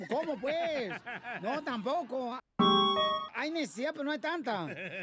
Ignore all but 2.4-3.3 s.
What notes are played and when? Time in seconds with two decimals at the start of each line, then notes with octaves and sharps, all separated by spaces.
2.59 G#3 G4 C#6 E6
2.96 D#5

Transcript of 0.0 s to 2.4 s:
¿Cómo pues? No, tampoco.